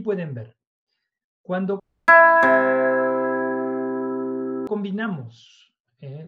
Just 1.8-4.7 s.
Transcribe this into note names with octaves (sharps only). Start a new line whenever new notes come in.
E4
C3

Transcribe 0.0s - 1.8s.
pueden ver. Cuando